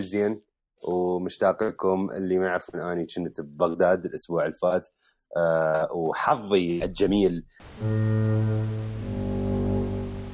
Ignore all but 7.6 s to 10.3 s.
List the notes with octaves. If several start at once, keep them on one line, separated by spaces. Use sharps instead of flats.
A2
G1